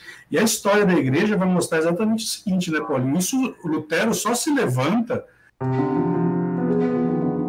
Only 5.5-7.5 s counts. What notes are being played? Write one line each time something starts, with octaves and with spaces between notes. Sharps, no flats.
C3
D3
F3
F3
B3
G#3
B3
F3
D#3
D3